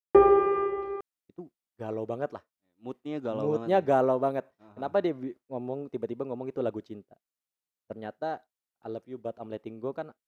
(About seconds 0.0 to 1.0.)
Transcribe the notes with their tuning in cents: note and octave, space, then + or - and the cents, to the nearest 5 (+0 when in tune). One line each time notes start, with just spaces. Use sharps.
G4 +20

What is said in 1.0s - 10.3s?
itu galau banget lah. Mood-nya galau banget Mood-nya ya? galau banget. Heeh. Kenapa dia ngomong tiba-tiba ngomong itu lagu cinta. Ternyata I Love You But I'm Letting Go kan